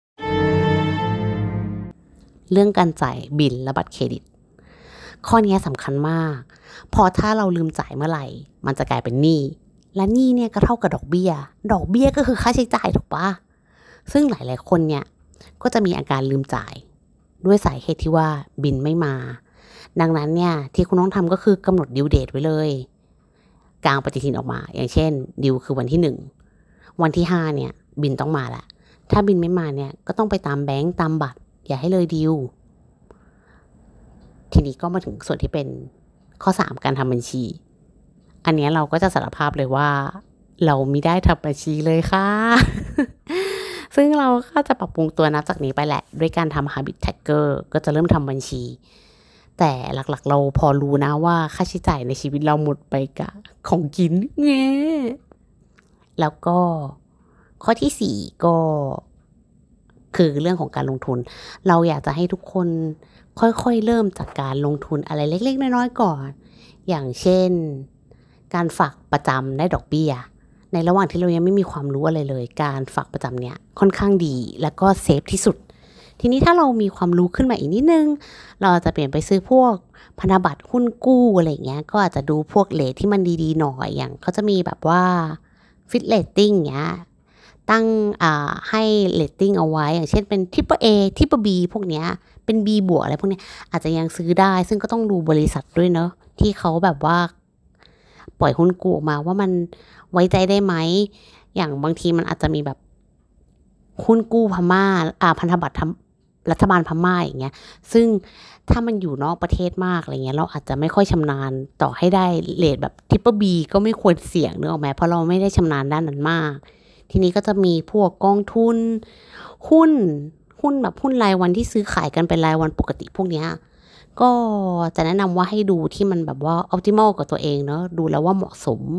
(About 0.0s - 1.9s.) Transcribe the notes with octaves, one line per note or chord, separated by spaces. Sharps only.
G1 F#2 D#3 A4
A1 G#2 F3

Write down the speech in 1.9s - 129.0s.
เรื่องการจ่ายบิลและบัตรเครดิตข้อนี้สำคัญมากพอถ้าเราลืมจ่ายเมื่อไหร่มันจะกลายเป็นหนี้และหนี้เนี่ยก็เท่ากับดอกเบี้ยดอกเบี้ยก็คือค่าใช้จ่ายถูกปะซึ่งหลาย ๆ คนเนี่ยก็จะมีอาการลืมจ่ายด้วยสาเหตุที่ว่าบินไม่มาดังนั้นเนี่ยที่คุณต้องทำก็คือกำหนดดิวเดทไว้เลยกลางปฏิทินออกมา อย่างเช่นดิวคือวันที่หนึ่งวันที่ห้าเนี่ย บินต้องมาแหละถ้าบินไม่มาเนี่ยก็ต้องไปตามแบงก์ตามบัตร อย่าให้เลยดิวทีนี้ก็มาถึงส่วนที่เป็นข้อสามการทำบัญชีอันนี้เราก็จะสารภาพเลยว่าเราไม่ได้ทำบัญชีเลยค่ะ ซึ่งเราก็จะปรับปรุงตัวนับจากนี้ไปแหละ ด้วยการทำ habit tracker ก็จะเริ่มทำบัญชี แต่หลักๆ เราพอรู้นะว่าค่าใช้จ่ายในชีวิตเราหมดไปกับของกินเงี้แล้วก็ข้อที่สี่ก็คือเรื่องของการลงทุนเราอยากจะให้ทุกคนค่อยๆ เริ่มจากการลงทุนอะไรเล็ก ๆ น้อยๆ ก่อนอย่างเช่นการฝากประจำได้ดอกเบี้ย ในระหว่างที่เรายังไม่มีความรู้อะไรเลย การฝากประจำเนี่ยค่อนข้างดีแล้วก็ safe ที่สุด ทีนี้ถ้าเรามีความรู้ขึ้นมาอีกนิดนึงเราจะเปลี่ยนไปซื้อพวก พันธบัตรหุ้นกู้อะไรเงี้ย ก็อาจจะดูพวก rate ที่มันดีๆหน่อยอย่างเขาจะมีแบบว่า Fitch rating เงี้ย ตั้ง ให้เลตติ้งเอาไว้ อย่างเช่นเป็น triple A triple B พวกเนี้ย เป็น B บวกอะไรพวกเนี้ย อาจจะยังซื้อได้ ซึ่งก็ต้องดูบริษัทด้วยเนาะที่เขาแบบว่าปล่อยหุ้นกู้มาว่ามันไว้ใจได้ไหมอย่างบางทีมันอาจจะมีแบบหุ้นกู้พม่าอ่าพันธบัตรรัฐบาลพม่าอย่างเงี้ยซึ่งถ้ามันอยู่นอกประเทศมากอะไรเงี้ย เราอาจจะไม่ค่อยชำนาญต่อให้ได้ rate แบบ triple B ก็ไม่ควรเสี่ยงเนื้อออกไหมเพราะเราไม่ได้ชำนาญด้านนั้นมาก ทีนี้ก็จะมีพวกกองทุนหุ้นหุ้นแบบหุ้นรายวันที่ซื้อขายกันเป็นรายวันปกติพวกเนี้ยก็ จะแนะนำว่าให้ดูที่มันแบบว่า optimal กับตัวเองเนาะดูแล้วว่าเหมาะสม